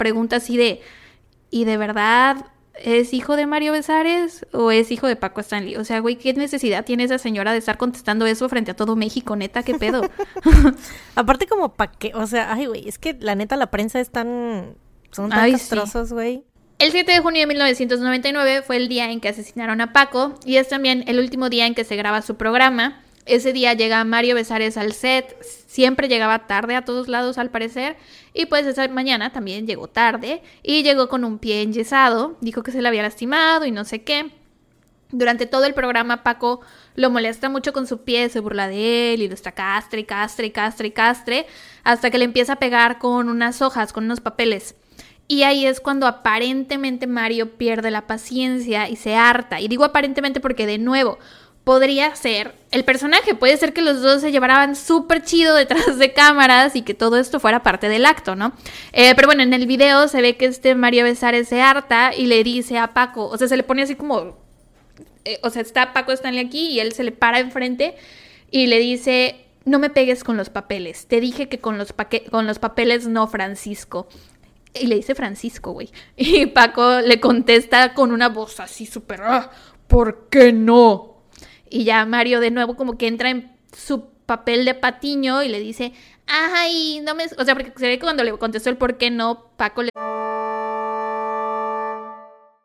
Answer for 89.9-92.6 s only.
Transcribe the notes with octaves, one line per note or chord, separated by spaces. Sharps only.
A3 D5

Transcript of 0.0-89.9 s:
pregunta así de: ¿y de verdad es hijo de Mario Besares o es hijo de Paco Stanley? O sea, güey, ¿qué necesidad tiene esa señora de estar contestando eso frente a todo México? Neta, ¿qué pedo? Aparte, como para qué, o sea, ay, güey, es que la neta la prensa es tan. Son tan castrosos, güey. El 7 de junio de 1999 fue el día en que asesinaron a Paco y es también el último día en que se graba su programa. Ese día llega Mario Besares al set, siempre llegaba tarde a todos lados al parecer, y pues esa mañana también llegó tarde y llegó con un pie enyesado, dijo que se le había lastimado y no sé qué. Durante todo el programa Paco lo molesta mucho con su pie, se burla de él y lo está castre castre castre castre, hasta que le empieza a pegar con unas hojas, con unos papeles. Y ahí es cuando aparentemente Mario pierde la paciencia y se harta. Y digo aparentemente porque de nuevo, podría ser el personaje. Puede ser que los dos se llevaran súper chido detrás de cámaras y que todo esto fuera parte del acto, ¿no? Eh, pero bueno, en el video se ve que este Mario Besares se harta y le dice a Paco, o sea, se le pone así como eh, o sea, está Paco Stanley aquí y él se le para enfrente y le dice, no me pegues con los papeles, te dije que con los, con los papeles no, Francisco. Y le dice Francisco, güey. Y Paco le contesta con una voz así súper, ah, ¿por qué no? Y ya Mario de nuevo como que entra en su papel de patiño y le dice, ay, no me... O sea, porque se ve que cuando le contestó el por qué no, Paco le